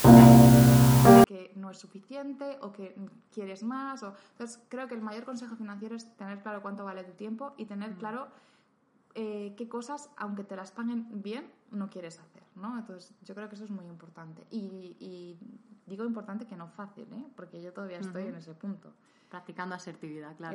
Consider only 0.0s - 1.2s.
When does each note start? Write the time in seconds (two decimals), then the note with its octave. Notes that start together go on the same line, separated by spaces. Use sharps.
0.04 C2 A#2 A#3
1.04 G3 A#3 G4